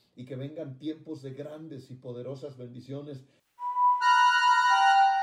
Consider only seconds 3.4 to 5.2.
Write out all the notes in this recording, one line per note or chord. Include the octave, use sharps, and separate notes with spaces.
B5
A#5 F6 F#6
G5